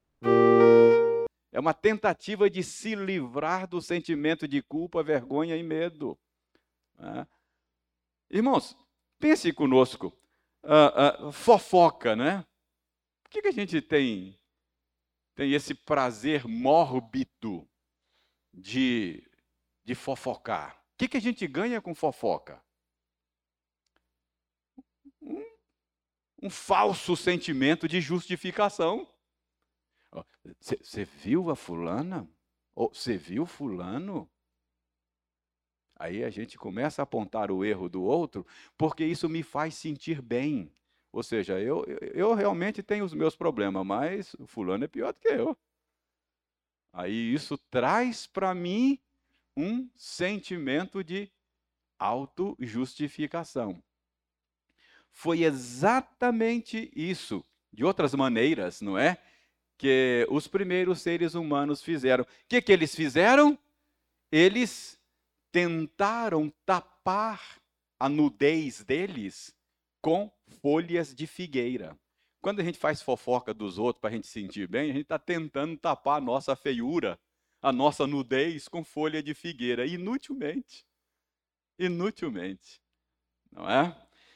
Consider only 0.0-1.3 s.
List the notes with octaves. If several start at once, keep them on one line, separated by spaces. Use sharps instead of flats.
A#2 G4
A#4